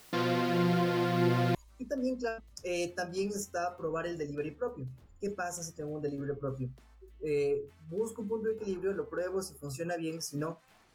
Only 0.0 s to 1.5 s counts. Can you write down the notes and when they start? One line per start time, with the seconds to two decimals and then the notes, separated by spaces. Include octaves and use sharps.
0.13 B2 F3 F4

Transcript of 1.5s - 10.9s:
Y también, claro, eh, también está probar el delivery propio. ¿Qué pasa si tengo un delivery propio? Eh, busco un punto de equilibrio, lo pruebo, si funciona bien, si no,